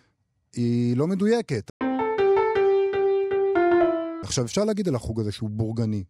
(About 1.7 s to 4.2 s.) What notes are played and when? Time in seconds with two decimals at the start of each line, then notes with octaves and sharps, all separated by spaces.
1.81 C4
1.99 A4
2.18 G4
2.37 A4
2.55 G4
2.93 G4
3.31 G4
3.55 F4
3.71 F4
3.81 E4